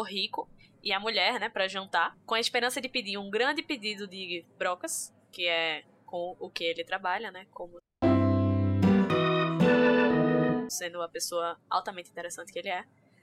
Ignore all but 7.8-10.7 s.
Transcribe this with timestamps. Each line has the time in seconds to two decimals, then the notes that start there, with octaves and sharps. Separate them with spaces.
8.02 G2 C4 E4
8.82 G3 A#3 B3
9.10 E3 F#4 D#5 D#6
9.60 G#3 A3 B3 B4 D5 A5
10.10 D#3 E3 D#5